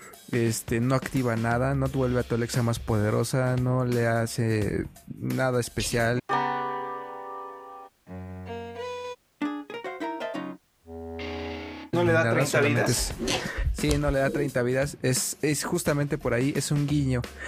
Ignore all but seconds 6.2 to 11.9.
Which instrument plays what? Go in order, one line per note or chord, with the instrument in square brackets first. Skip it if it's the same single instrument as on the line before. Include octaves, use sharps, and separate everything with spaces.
[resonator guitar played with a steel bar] C#3 B3 [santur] G4 D5 A#5
[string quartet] F#2
A#3
B4
[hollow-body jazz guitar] D4 G#4
G#4 A#4
F#4 C5 F5
D#4 E4 A#4 A#5
A#4 C5 D#5 E5 A5
C#2 C#3 F#3 C#4 D#4 F4
[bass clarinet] E2
[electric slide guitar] C#4 D#4 C5